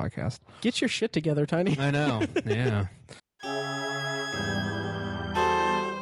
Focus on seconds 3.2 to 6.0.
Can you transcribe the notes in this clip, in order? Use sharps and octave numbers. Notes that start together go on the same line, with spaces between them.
C#3 G4 G#4 E5 G#6
E2 G#2 G3 G6
F#4 G#4 A4 C5 A5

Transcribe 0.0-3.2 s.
podcast. Get your shit together, Tiny. I know, yeah.